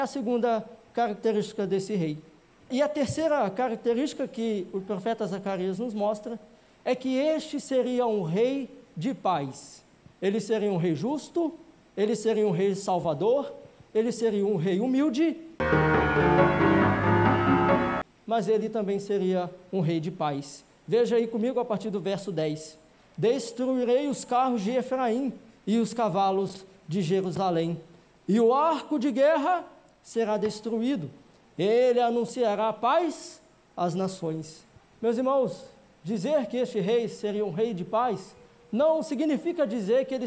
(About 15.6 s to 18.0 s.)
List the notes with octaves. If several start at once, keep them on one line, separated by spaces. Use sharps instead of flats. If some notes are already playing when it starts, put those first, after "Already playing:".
Already playing: D#2 C5
D#3
D2
D3 F3
G1 C#5
G2 E3
G#1
G#2 F3
C#2
C#3 F3
B1 C#5